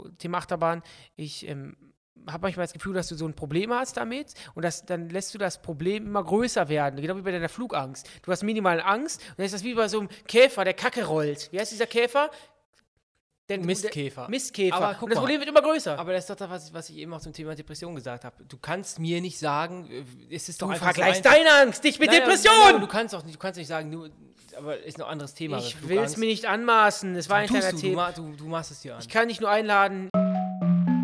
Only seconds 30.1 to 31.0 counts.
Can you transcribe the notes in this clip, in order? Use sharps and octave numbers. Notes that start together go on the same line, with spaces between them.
F#3
F#5
F3
B3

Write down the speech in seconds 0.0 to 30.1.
Thema Achterbahn, ich ähm, habe manchmal das Gefühl, dass du so ein Problem hast damit und das, dann lässt du das Problem immer größer werden, genau wie bei deiner Flugangst. Du hast minimal Angst und dann ist das wie bei so einem Käfer, der Kacke rollt. Wie heißt dieser Käfer? Der, Mistkäfer. Mistkäfer. Aber guck und das mal. Problem wird immer größer. Aber das ist doch das, was ich, was ich eben auch zum Thema Depression gesagt habe. Du kannst mir nicht sagen, äh, es ist doch du einfach vergleichst so deine Angst nicht mit Nein, Depression! nein, du kannst doch nicht, du kannst nicht sagen, nur, aber ist ein anderes Thema. ich will es mir nicht anmaßen. Es war ein kleiner du, du, du, du machst es dir an. Ich kann dich nur einladen.